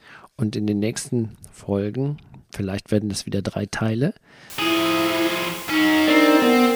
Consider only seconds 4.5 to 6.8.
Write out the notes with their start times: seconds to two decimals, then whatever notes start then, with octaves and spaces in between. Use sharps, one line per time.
4.59 F3 E4 G#4
5.69 F#3 C#4 D#4
6.07 C4 D4 A#4 D5
6.42 B3 A#4